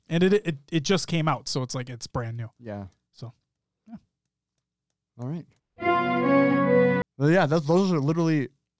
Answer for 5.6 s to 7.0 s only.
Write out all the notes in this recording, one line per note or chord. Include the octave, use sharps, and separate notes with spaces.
C#3 F#3 B3 F4 F5
C#4 C#5
B3 B4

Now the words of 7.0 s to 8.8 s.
Well, yeah, those, those are literally